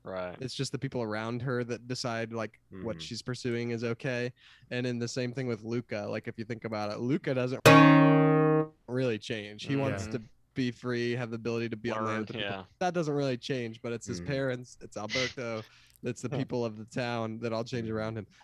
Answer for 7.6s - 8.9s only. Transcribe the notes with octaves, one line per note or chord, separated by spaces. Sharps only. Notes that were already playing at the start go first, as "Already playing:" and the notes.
D#3 C#4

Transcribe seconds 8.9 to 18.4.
really change. He wants Mhm. to be free, have the ability to be on land. the people. yeah. That doesn't really change, but it's his parents, it's Alberto, it's the people of the town that all change around him.